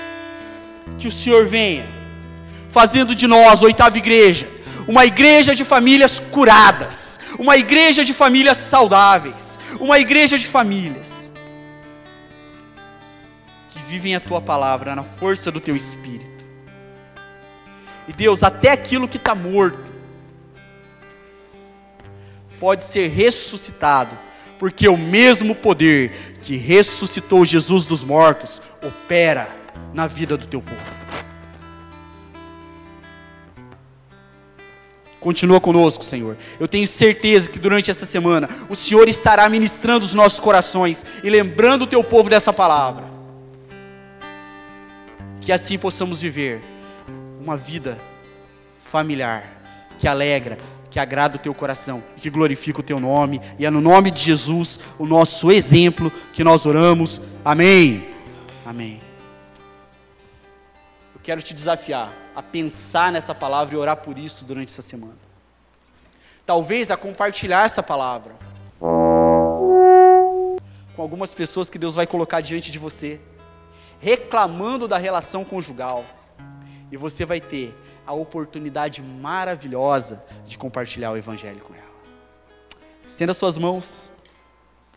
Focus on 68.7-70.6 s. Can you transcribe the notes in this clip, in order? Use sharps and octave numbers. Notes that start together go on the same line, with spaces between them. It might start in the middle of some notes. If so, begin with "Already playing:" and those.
E2
F#4